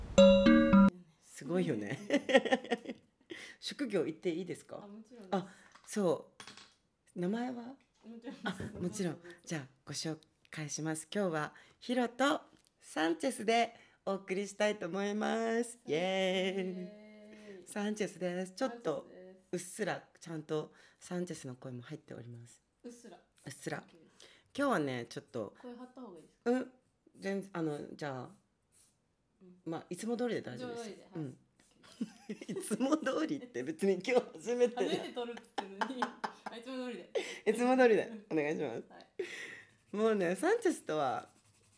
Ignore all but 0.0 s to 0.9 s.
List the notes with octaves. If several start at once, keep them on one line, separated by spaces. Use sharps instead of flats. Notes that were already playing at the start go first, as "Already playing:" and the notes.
G3 C#5
A#3 D#4
G3